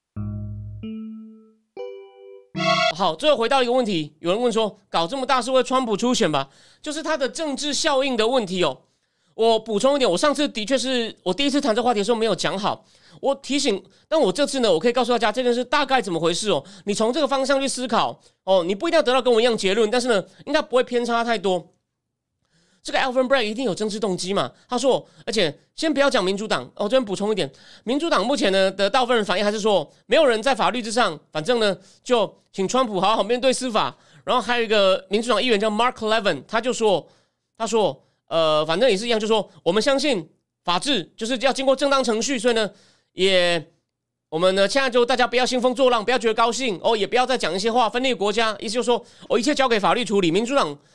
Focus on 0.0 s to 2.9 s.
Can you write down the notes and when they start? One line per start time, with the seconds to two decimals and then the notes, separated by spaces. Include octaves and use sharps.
0.16 A#1 G#2
0.83 A3
1.77 G4 B4
2.55 D#3 F#3 E4 E5 F5 C#6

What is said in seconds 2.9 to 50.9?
好，最后回到一个问题，有人问说，搞这么大是为川普出选吧？就是他的政治效应的问题哦。我补充一点，我上次的确是我第一次谈这话题的时候没有讲好。我提醒，但我这次呢，我可以告诉大家这件事大概怎么回事哦。你从这个方向去思考哦，你不一定要得到跟我一样结论，但是呢，应该不会偏差太多。这个 Alvin Bragg 一定有政治动机嘛？他说，而且先不要讲民主党，我这边补充一点，民主党目前呢的大部分人反应还是说，没有人在法律之上，反正呢就请川普好好面对司法。然后还有一个民主党议员叫 Mark Levin，他就说，他说，呃，反正也是一样，就说我们相信法治就是要经过正当程序，所以呢，也我们呢现在就大家不要兴风作浪，不要觉得高兴哦，也不要再讲一些话分裂国家，意思就是说我一切交给法律处理，民主党。